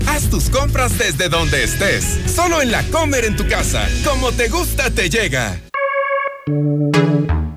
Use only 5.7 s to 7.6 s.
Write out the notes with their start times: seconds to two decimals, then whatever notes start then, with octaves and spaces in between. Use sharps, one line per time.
5.74 C#5
6.47 D3
6.94 E3 G#4
7.29 D#2